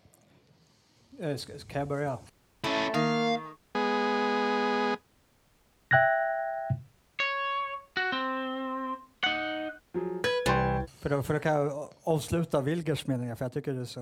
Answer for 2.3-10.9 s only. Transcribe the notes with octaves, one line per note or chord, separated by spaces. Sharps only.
A3 C#4 E4
D#3 A#3 F5
G#3 B3 G#4
E5 G5 F#6 G#6 A#6
C#5
F#4
C4
D#4 F#5
F3 F#3 G#4
B4 G#6
C2 E3 G3 G5 C6 C#6 A6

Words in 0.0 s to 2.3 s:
Eh, ska, ska jag börja?